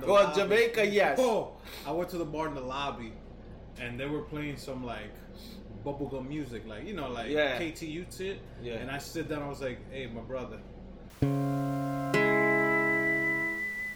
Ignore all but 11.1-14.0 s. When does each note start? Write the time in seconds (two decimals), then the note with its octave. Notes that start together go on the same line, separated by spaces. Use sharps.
11.22 C#3 C5 E5 F5
12.14 G#3 E4 B6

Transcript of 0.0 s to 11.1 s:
the Well, lobby. Jamaica, yes. Oh, I went to the bar in the lobby, and they were playing some like bubblegum music, like you know, like Yeah. KTU shit. Yeah. And I sit down, I was like, "Hey, my brother,